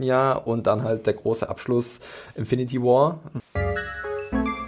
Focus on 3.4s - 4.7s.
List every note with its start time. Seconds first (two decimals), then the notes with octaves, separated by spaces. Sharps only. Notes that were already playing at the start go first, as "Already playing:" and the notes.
3.55 C#2 F#2 G#4 D5 F5 B6
3.76 E6 F#6 G#6 A#6
4.03 G#4 C#5
4.19 E7
4.32 B1 A3 B3 C4 C#6 G#6
4.46 D6 C7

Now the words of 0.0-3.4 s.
Jahr und dann halt der große Abschluss Infinity War, mhm.